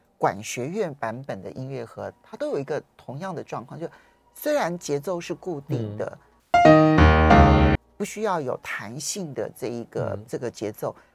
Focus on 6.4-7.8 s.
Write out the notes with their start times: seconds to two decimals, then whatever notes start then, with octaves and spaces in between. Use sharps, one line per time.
6.54 F5
6.65 D#3 D#5
6.98 D#2
7.30 C#2 F5